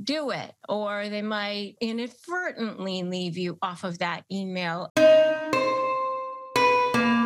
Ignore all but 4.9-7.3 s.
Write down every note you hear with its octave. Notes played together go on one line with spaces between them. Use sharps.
D#4
C5
B4
A#3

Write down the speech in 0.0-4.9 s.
do it. Or they might inadvertently leave you off of that email